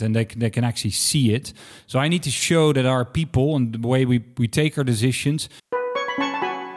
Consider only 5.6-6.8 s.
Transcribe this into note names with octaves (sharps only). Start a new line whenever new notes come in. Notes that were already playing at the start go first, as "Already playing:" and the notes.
B4
C#5 C#6
B5
C#4 A5 C#6
A5
F#4 G#5 B5